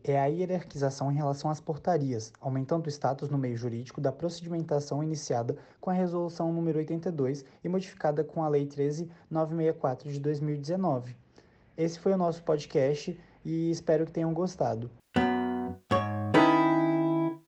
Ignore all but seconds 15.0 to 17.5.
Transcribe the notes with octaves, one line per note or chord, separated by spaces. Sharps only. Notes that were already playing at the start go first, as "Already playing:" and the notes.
F#2 B3
G#2 C#5
D#3 C#4 D#4 E4 A4 B4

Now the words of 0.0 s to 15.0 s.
é a hierarquização em relação às portarias, aumentando o status no meio jurídico da procedimentação iniciada com a Resolução nº 82 e modificada com a Lei 13964 de 2019. Esse foi o nosso podcast e espero que tenham gostado.